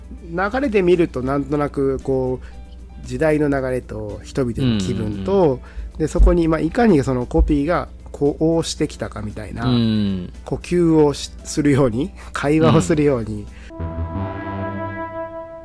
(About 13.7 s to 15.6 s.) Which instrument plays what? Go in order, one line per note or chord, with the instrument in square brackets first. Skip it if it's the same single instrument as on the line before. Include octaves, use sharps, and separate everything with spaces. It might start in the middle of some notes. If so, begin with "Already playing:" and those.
Already playing: [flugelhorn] E4
[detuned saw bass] E2
E2
G2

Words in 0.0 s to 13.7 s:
流れで見るとなんとなくこう、時代の流れと人々の気分と、で、そこに、まあ、いかにそのコピーがこう応してきたかみたいな、うん。呼吸をしするように、 会話をするように